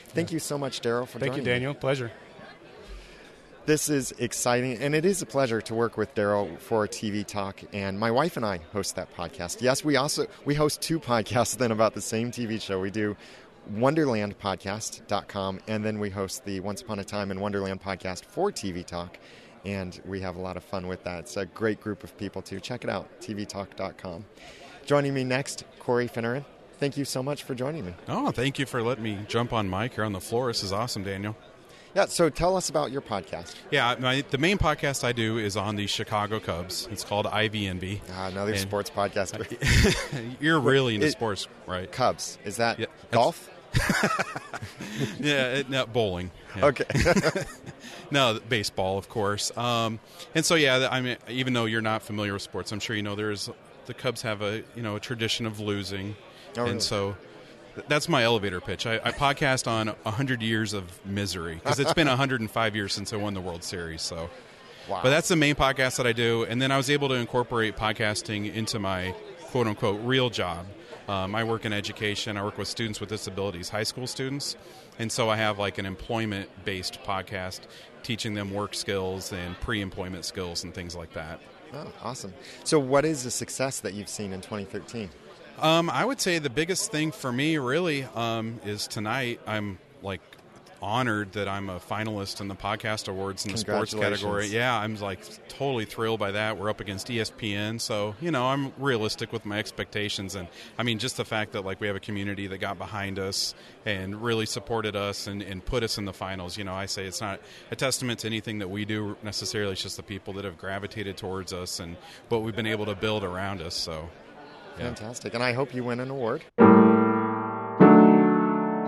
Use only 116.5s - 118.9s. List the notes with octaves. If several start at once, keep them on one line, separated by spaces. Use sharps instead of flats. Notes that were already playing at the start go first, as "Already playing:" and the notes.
A2 G3 A#3
D#3 F#3 A3 D4